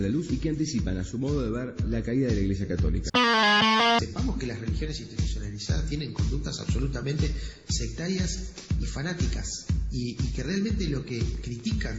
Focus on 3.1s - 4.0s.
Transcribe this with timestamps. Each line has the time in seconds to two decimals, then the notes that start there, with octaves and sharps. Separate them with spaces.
3.15 B3
3.24 A#3
3.34 A3
3.43 G#3
3.62 A3
3.79 A#3